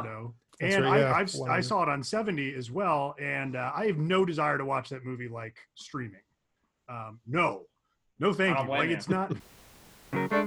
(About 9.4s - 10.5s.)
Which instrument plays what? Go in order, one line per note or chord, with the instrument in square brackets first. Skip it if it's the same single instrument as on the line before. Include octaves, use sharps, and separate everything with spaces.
[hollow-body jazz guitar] C#3 F#3 A#4
[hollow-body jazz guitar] G#3 [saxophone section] A3 D4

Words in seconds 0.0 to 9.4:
Orlando, and right, I, I've I saw it on 70 as well. And uh, I have no desire to watch that movie like streaming. Um, no, no, thank you. Like you. it's not.